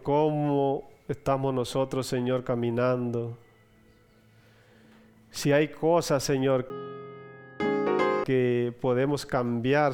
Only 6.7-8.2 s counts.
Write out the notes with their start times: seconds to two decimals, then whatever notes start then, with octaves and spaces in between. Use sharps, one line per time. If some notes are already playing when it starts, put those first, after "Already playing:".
Already playing: C3 F3 G#4
7.60 D#3 G#3 C#4 G#4
7.86 F#4 A#4
7.99 G#4 C5